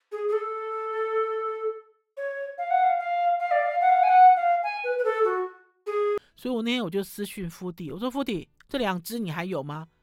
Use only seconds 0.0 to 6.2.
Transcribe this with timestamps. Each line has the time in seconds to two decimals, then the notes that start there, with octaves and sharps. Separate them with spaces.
0.12 G#4
0.28 G#4
0.33 A4
2.17 C#5
2.58 F5
2.70 F#5
2.83 F5
2.99 F5
3.40 F5
3.51 D5
3.63 F5
3.81 F#5
3.89 F5
3.98 F#5
4.03 G#5
4.09 F#5
4.36 F5
4.63 G#5
4.84 B4
4.99 B4
5.05 A4
5.24 F#4
5.86 G#4